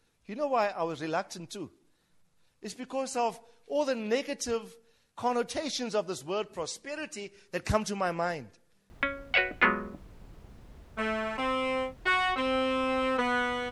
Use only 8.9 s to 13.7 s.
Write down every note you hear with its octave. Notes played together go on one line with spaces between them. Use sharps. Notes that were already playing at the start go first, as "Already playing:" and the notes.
C#4
F#4 B4 C#5 E5 F#5
F#3 G#3 B3 F4
A3
C4
F#4
C4
B3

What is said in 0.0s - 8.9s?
You know why I was reluctant to? It's because of all the negative connotations of this word prosperity that come to my mind